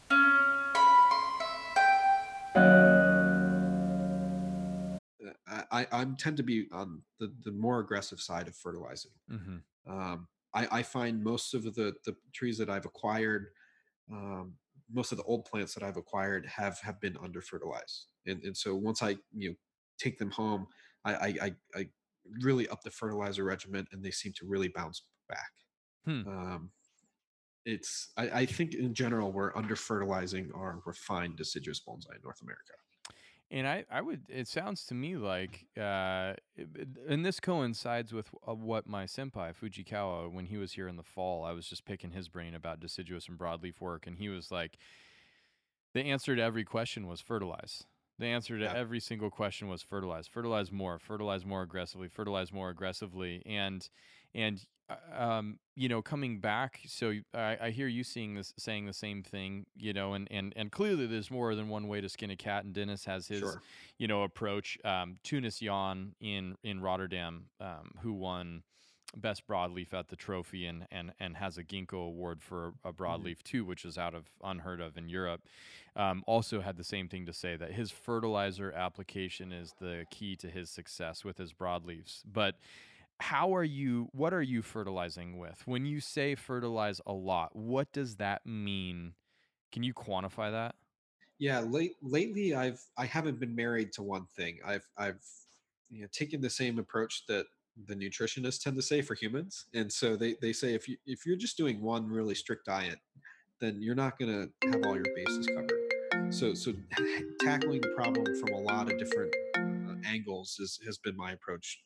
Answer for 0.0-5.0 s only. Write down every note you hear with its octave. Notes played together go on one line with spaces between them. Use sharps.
C#4
B5
C6
E5
G5
D#2 F#3 C#4 D#5 F#6